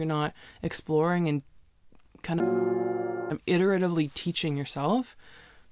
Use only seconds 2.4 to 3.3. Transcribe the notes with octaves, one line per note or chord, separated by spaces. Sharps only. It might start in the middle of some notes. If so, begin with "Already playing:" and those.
Already playing: A#1 A#2 F#3 F4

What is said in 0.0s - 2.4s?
you're not exploring and kind